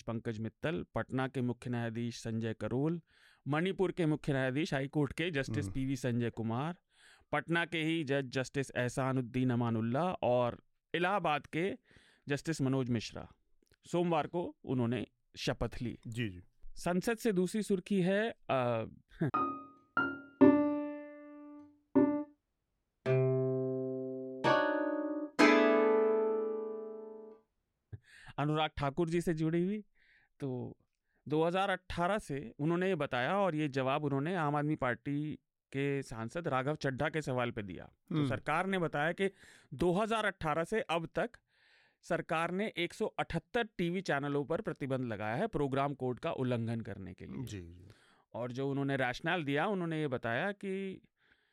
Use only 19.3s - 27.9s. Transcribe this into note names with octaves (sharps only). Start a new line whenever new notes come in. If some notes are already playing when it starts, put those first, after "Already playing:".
D#6
F6
D4
D4
C3
D4 D#4 F#4 C#5
A3 B3 D4 E4 G#4 A4